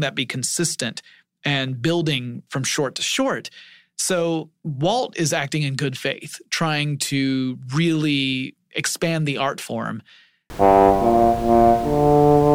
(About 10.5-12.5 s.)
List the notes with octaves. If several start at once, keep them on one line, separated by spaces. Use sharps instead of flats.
G2
A#2
A#2
D3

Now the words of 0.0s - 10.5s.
that be consistent and building from short to short. So Walt is acting in good faith, trying to really expand the art form.